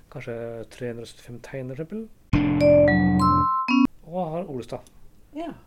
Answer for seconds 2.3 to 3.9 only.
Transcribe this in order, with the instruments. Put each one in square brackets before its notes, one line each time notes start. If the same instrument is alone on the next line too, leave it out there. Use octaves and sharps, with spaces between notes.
[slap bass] F1 A2 D4
[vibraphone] D5
F#3
C6 E6
B3 C#4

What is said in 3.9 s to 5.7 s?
Og har Olestad. Ja.